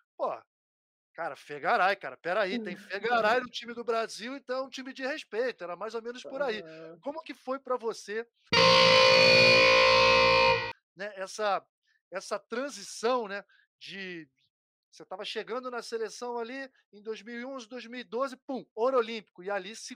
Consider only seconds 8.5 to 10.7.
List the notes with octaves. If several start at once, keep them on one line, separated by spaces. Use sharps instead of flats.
A#4 C5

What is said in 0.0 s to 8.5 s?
pô, cara, Fegaray, cara, peraí, tem Fegaray no time do Brasil, então é um time de respeito, era mais ou menos por aí. Como que foi para você